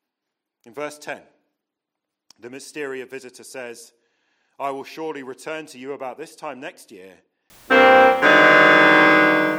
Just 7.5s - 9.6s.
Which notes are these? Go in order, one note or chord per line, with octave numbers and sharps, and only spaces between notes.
G2 A#2 A#3 C4
D3 D#3 F#3 G3 B3 D#4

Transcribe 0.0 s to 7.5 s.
In verse 10, the mysterious visitor says, I will surely return to you about this time next year,